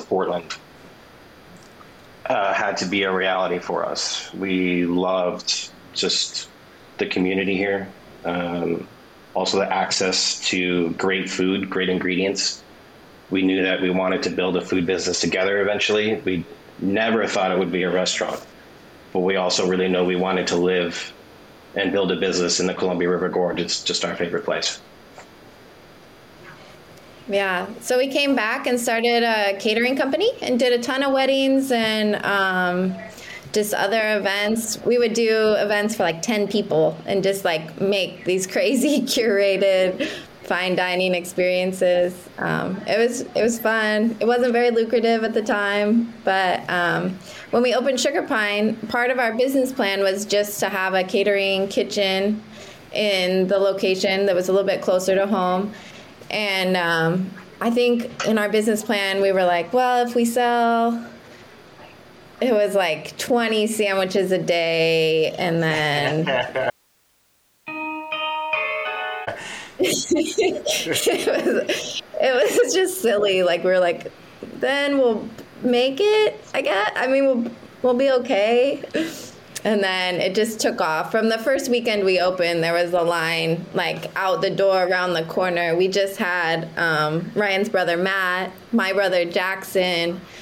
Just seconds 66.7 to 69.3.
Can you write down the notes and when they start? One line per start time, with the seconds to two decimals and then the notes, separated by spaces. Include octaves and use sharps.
67.68 D#4
68.12 D#5 A#5
68.53 A4 C5 C#5 D#5
68.85 F#4 G#4 A4 D#5 F#5